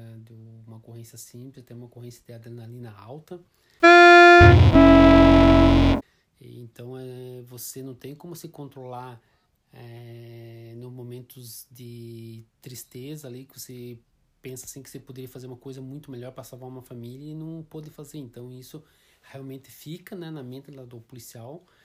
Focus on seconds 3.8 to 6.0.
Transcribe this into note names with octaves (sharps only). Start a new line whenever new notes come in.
F4
E2 G2 B2
F1 C#4 E4